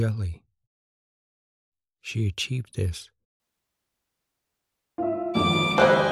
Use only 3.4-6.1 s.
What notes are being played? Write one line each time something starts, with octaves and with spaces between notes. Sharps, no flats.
F4 E5
G#1 F2 D6
E3 G3 D#4 C5 D#5 G#5 F#6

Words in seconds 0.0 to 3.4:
jelly. She achieved this